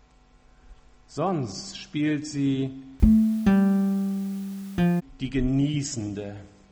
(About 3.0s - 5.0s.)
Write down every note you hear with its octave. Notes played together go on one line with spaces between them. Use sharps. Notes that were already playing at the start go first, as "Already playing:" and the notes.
A3
G3
F3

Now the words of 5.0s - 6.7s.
die Genießende,